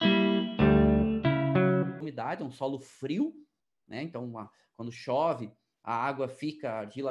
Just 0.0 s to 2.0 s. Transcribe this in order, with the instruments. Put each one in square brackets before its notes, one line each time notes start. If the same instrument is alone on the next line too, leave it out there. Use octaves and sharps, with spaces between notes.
[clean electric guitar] G3 A#3 E4
[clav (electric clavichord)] D2 G3 [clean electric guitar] A3
[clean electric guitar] C#3 [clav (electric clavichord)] E4
[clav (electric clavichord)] F#3